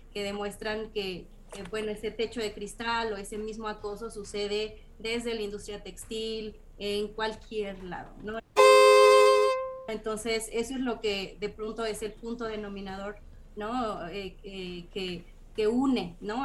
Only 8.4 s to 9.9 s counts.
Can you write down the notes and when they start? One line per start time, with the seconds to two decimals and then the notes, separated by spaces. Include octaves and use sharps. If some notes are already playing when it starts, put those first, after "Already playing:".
8.57 G#4 C5